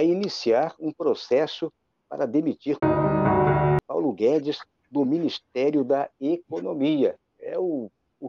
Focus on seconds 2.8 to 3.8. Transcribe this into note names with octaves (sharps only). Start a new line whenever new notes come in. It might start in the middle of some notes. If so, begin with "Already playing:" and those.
D2 D#4
G3
D2 F#4
D2